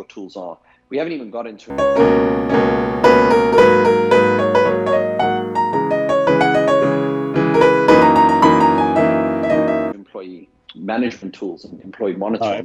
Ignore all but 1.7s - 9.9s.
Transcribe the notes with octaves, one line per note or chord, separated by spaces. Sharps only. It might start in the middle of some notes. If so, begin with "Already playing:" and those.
Already playing: C#2
C#5
C#2 B2 A#3 C#4 A#4
C#2 B2 A#3 C#4
C#2 B2 A#3 C#4 B4
A#4
A#4
G#2 F#3 A#3 B4
A#4
G#2 F#3 A#3 B4
C#5
B4
G#2 F#3 A#3 C#5
C#5
D#5
G#2 F#3 A#3 F#5
A#5
C#3 E3 G#3 A#5
D#5
C#5
C#3 E3 G#3 B4
F#5
D#5
C#5
C#3 E3 G#3
C#3 E3 G#3
A#4
B4
F#2 E3 A#3 D#4 B4
A#5
A#5
A#5
F#2 E3 A#3 D#4 B5
A#5
G#5
F#2 E3 A#3 D#4 E5
E5
F#2 E3 A#3 D#4 D#5
E5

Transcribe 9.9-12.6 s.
employee management tools and employee monitoring